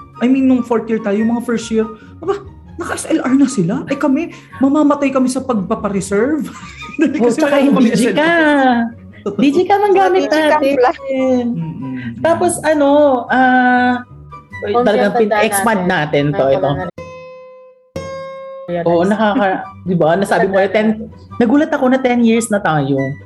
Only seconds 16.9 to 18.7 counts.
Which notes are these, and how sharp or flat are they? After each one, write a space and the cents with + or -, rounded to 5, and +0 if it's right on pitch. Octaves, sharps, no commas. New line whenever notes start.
C5 -30
C5 +45